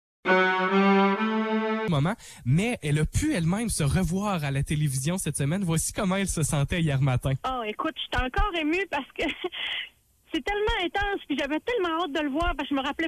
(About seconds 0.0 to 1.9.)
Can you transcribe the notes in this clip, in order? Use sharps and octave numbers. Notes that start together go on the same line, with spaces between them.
F#3
G3
A3